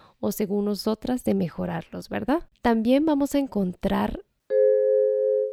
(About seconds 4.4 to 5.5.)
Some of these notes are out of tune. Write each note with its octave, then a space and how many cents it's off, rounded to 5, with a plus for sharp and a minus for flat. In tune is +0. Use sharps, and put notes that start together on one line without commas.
G#4 +35 C5 +0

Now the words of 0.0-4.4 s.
o según nosotras de mejorarlos, ¿verdad? También vamos a encontrar